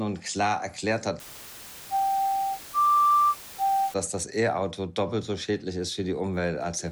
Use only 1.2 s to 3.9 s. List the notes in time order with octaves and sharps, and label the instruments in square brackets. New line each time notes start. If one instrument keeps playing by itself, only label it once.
[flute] G5
D6
G5